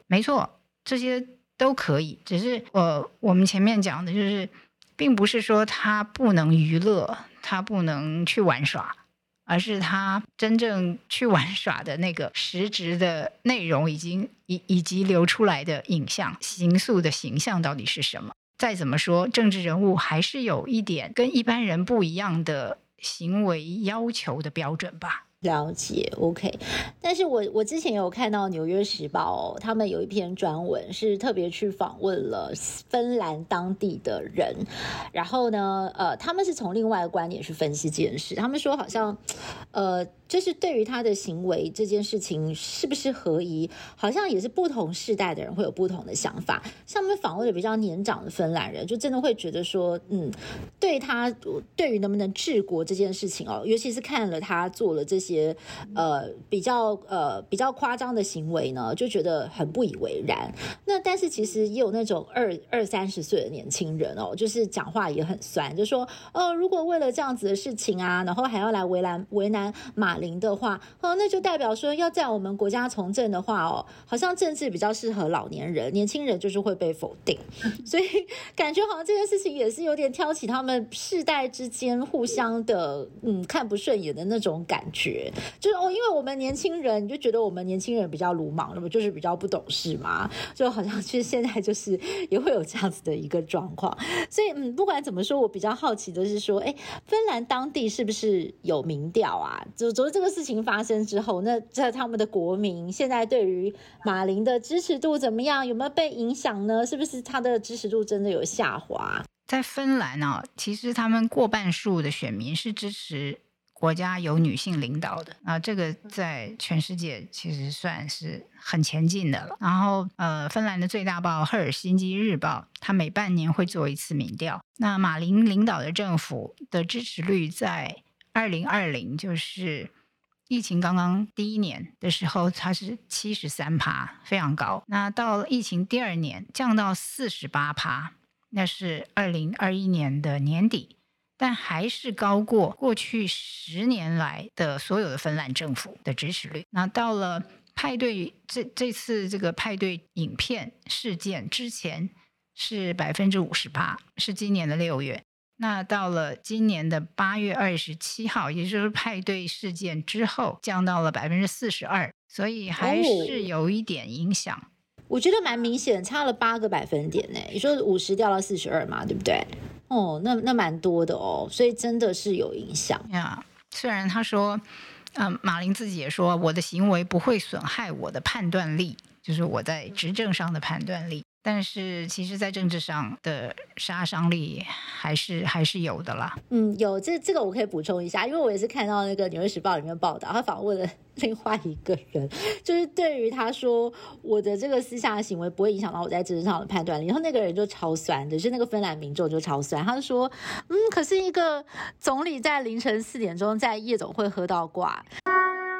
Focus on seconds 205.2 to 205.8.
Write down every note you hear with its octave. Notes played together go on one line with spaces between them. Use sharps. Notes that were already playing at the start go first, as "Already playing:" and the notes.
F#4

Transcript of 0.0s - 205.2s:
没错，这些都可以。只是呃，我们前面讲的就是，并不是说他不能娱乐，他不能去玩耍。而是他真正去玩 耍的那个实质的内容，已经以以及流出来的影像、形塑的形象到底是什么？再怎么说，政治人物还是有一点跟一般人不一样的行为要求的标准吧。了解，OK，但是我我之前有看到《纽约时报》哦，他们有一篇专文是特别去访问了芬兰当地的人，然后呢，呃，他们是从另外一个观点去分析这件事，他们说好像，呃。就是对于他的行为这件事情是不是合宜，好像也是不同世代的人会有不同的想法。像我们访问的比较年长的芬兰人，就真的会觉得说，嗯，对他对于能不能治国这件事情哦，尤其是看了他做了这些呃比较呃比较夸张的行为呢，就觉得很不以为然。那但是其实也有那种二二三十岁的年轻人哦，就是讲话也很酸，就说，呃，如果为了这样子的事情啊，然后还要来为难为难马。林的话，哦，那就代表说要在我们国家从政的话，哦，好像政治比较适合老年人，年轻人就是会被否定，所以感觉好像这件事情也是有点挑起他们世代之间互相的嗯看不顺眼的那种感觉。就是哦，因为我们年轻人你就觉得我们年轻人比较鲁莽，那么就是比较不懂事嘛，就好像其实现在就是也会有这样子的一个状况。所以嗯，不管怎么说，我比较好奇的是说，哎，芬兰当地是不是有民调啊？就昨这个事情发生之后，那在他们的国民现在对于马林的支持度怎么样？有没有被影响呢？是不是他的支持度真的有下滑？在芬兰啊，其实他们过半数的选民是支持国家由女性领导的啊，这个在全世界其实算是很前进的了。然后呃，芬兰的最大报《赫尔辛基日报》，它每半年会做一次民调。那马林领导的政府的支持率在二零二零，就是疫情刚刚第一年的时候，它是七十三趴，非常高。那到了疫情第二年，降到四十八趴。那是二零二一年的年底，但还是高过过去十年来的所有的芬兰政府的支持率。那到了派对这这次这个派对影片事件之前是百分之五十八，是今年的六月。那到了今年的八月二十七号，也就是派对事件之后，降到了百分之四十二，所以还是有一点影响。我觉得蛮明显，差了八个百分点呢。你说五十掉到四十二嘛，对不对？哦，那那蛮多的哦，所以真的是有影响呀。虽然他说，嗯，马林自己也说，我的行为不会损害我的判断力，就是我在执政上的判断力。但是，其实，在政治上的杀伤力还是还是有的啦。嗯，有这这个我可以补充一下，因为我也是看到那个《纽约时报》里面报道，他访问了 另外一个人，就是对于他说我的这个私下的行为不会影响到我在政治上的判断力，然后那个人就超酸的，就是那个芬兰民众就超酸，他就说，嗯，可是一个总理在凌晨四点钟在夜总会喝到挂，